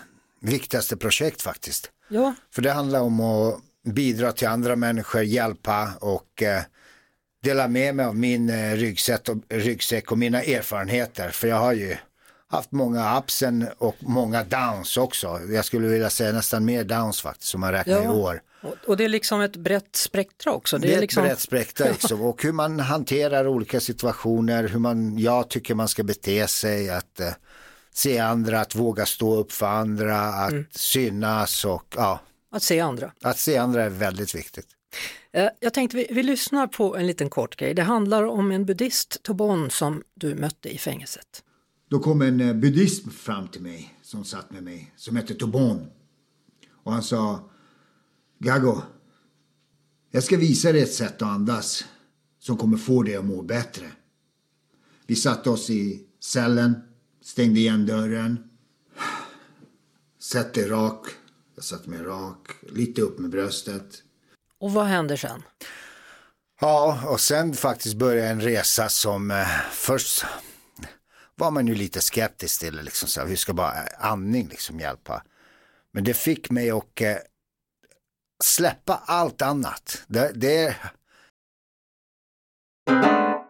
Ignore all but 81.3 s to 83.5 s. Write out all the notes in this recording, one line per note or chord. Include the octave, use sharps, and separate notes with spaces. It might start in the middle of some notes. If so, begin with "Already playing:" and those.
B2 C4 G#4 B4
G#3 A3 B3 C#4 D4